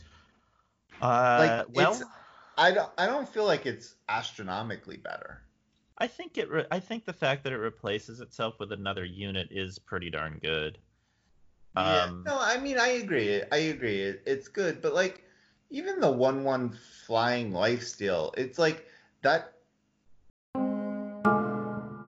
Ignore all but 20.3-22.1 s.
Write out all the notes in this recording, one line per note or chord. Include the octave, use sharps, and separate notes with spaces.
G#3 C4
B2 D3 G#3 A3 F4 G#5 D6 F6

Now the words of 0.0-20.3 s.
Uh, Like, well, I don't. I don't feel like it's astronomically better. I think it. Re- I think the fact that it replaces itself with another unit is pretty darn good. Yeah, Um, no, I mean I agree. I agree. It, it's good, but like even the one one flying life steal, it's like that.